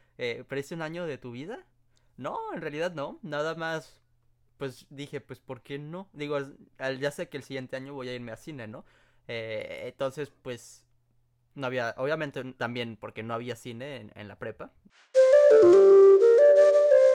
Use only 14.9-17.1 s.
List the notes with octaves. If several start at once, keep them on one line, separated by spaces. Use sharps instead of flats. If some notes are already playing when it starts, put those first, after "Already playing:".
C5
D5
A4
F4
G4
A#4
D5
D5
D5
C5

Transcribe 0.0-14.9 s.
Eh, ¿Perdiste un año de tu vida? No, en realidad no. Nada más, pues dije, pues, ¿por qué no? Digo, ya sé que el siguiente año voy a irme a cine, ¿no? Eh, entonces, pues, no había, obviamente también porque no había cine en, la prepa,